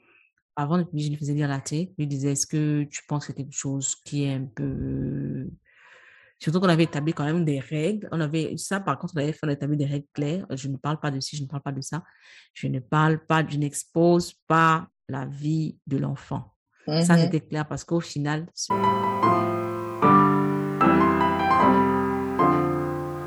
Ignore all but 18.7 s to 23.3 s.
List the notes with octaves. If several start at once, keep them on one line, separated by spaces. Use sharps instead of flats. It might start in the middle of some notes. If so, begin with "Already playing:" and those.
Already playing: A2 G3 B5
B5
B5
A2 F3 C6
G2 D3 G3 D6
F2 E3 G3 E6
C6
B5
G5
C6
F2 C3 G3 B5
F2 D3 F3 C6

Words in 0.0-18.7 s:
Avant de je lui faisais lire l'article, je lui disais, est-ce que tu penses que c'est quelque chose qui est un peu Surtout qu'on avait établi quand même des règles. On avait, ça, par contre, on avait fait, établi des règles claires. Je ne parle pas de ci, je ne parle pas de ça. Je ne parle pas, je n'expose pas la vie de l'enfant. Ça, mhm. c'était clair parce qu'au final,